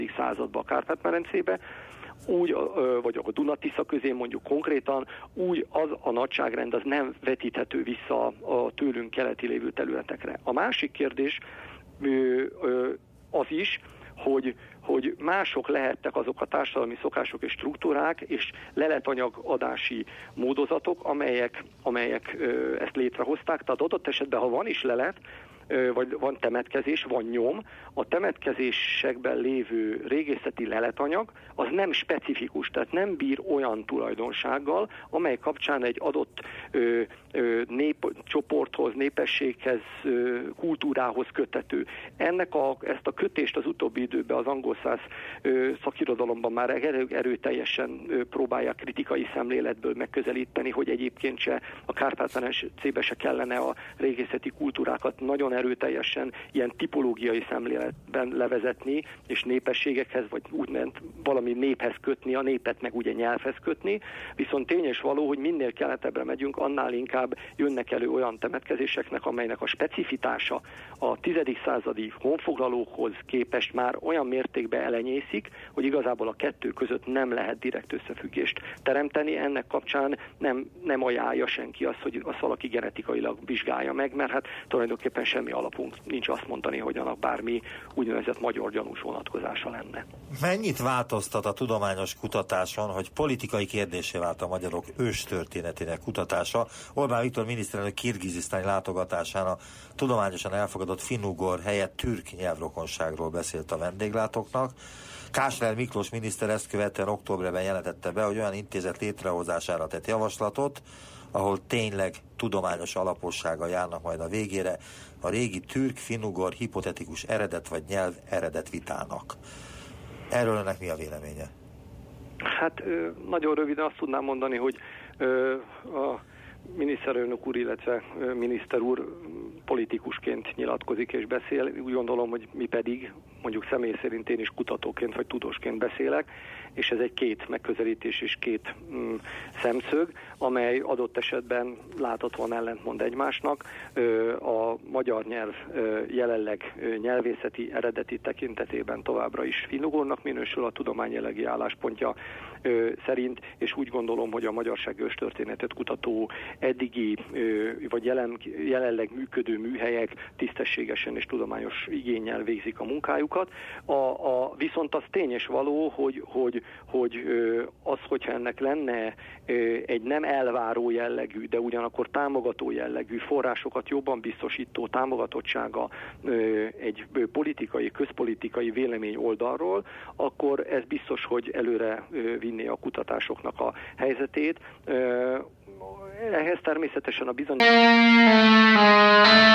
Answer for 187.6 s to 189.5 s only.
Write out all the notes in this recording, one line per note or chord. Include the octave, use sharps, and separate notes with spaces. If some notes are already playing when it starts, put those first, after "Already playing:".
Already playing: A#3
A3
G#3
A3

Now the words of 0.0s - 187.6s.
században a Kárpát-medencébe, úgy, vagy a Dunatisza közé mondjuk konkrétan, úgy az a nagyságrend az nem vetíthető vissza a tőlünk keleti lévő területekre. A másik kérdés az is, hogy, hogy mások lehettek azok a társadalmi szokások és struktúrák és leletanyagodási módozatok, amelyek, amelyek ezt létrehozták. Tehát adott esetben, ha van is lelet, vagy van temetkezés, van nyom, a temetkezésekben lévő régészeti leletanyag az nem specifikus, tehát nem bír olyan tulajdonsággal, amely kapcsán egy adott népcsoporthoz, népességhez, kultúrához kötető. Ennek a, ezt a kötést az utóbbi időben az angol száz szakirodalomban már erő, erőteljesen ö, próbálják kritikai szemléletből megközelíteni, hogy egyébként se a Kárpát-medencébe se kellene a régészeti kultúrákat nagyon erőteljesen ilyen tipológiai szemléletben levezetni, és népességekhez, vagy úgymond valami néphez kötni, a népet meg ugye nyelvhez kötni, viszont tény és való, hogy minél keletebbre megyünk, annál inkább jönnek elő olyan temetkezéseknek, amelynek a specifitása a 10. századi honfoglalókhoz képest már olyan mértékben elenyészik, hogy igazából a kettő között nem lehet direkt összefüggést teremteni. Ennek kapcsán nem, nem ajánlja senki azt, hogy azt valaki genetikailag vizsgálja meg, mert hát tulajdonképpen sem semmi alapunk nincs azt mondani, hogy annak bármi úgynevezett magyar gyanús vonatkozása lenne. Mennyit változtat a tudományos kutatáson, hogy politikai kérdésé vált a magyarok őstörténetének kutatása? Orbán Viktor miniszterelnök kirgizisztáni látogatásán a tudományosan elfogadott finnugor helyett türk nyelvrokonságról beszélt a vendéglátóknak. Kásler Miklós miniszter ezt követően októberben jelentette be, hogy olyan intézet létrehozására tett javaslatot, ahol tényleg tudományos alapossága járnak majd a végére a régi türk, finnugor, hipotetikus eredet vagy nyelv eredet vitának. Erről önnek mi a véleménye? Hát nagyon röviden azt tudnám mondani, hogy a miniszterelnök úr, illetve miniszter úr politikusként nyilatkozik és beszél. Úgy gondolom, hogy mi pedig, mondjuk személy szerint én is kutatóként vagy tudósként beszélek, és ez egy két megközelítés és két mm, szemszög, amely adott esetben láthatóan ellentmond egymásnak. A magyar nyelv jelenleg nyelvészeti eredeti tekintetében továbbra is finnugornak minősül a tudomány jelenlegi álláspontja szerint, és úgy gondolom, hogy a magyarság történetet kutató eddigi vagy jelen, jelenleg működő műhelyek tisztességesen és tudományos igényel végzik a munkájukat. A, a, viszont az tényes való, hogy, hogy, hogy az, hogyha ennek lenne egy nem elváró jellegű, de ugyanakkor támogató jellegű forrásokat jobban biztosító támogatottsága egy politikai, közpolitikai vélemény oldalról, akkor ez biztos, hogy előre vinné a kutatásoknak a helyzetét ehhez természetesen a